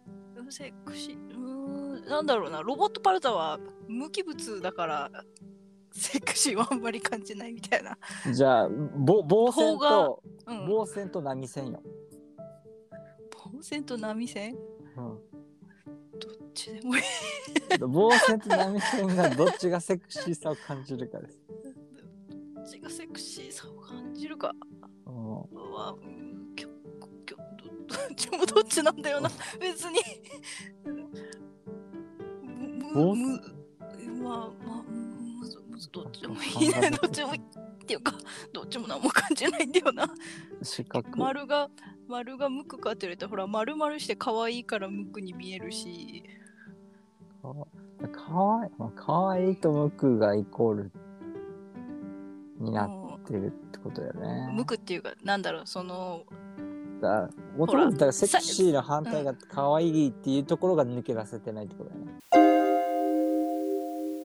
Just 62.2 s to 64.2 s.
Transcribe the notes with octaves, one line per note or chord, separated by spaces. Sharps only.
D#4 G4 C5 F5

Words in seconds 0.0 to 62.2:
セクシー。うーんなんだろうな。ロボットパルタは無機物だからセクシーはあんまり感じないみたいな。じゃあぼ棒線とうん。棒線と波線よ。棒線と波線？うん。どっちでもいい。棒線と波線がどっちがセクシーさを感じるかです。どっちがセクシーさを感じるか。うん。はちもどっちなんだよな別にむむまあまあむずむずどっちもいいねどっちもいいっていうかどっちも何も感じないんだよな四角。丸が丸が無垢かって言われたらほら丸々して可愛いから無垢に見えるしかわいい、まあ、かわいいと無垢がイコールになってるってことだよね。無垢っていうかなんだろうそのだもともとだからセクシーの反対が可愛いっていうところが抜け出せてないってことだよね。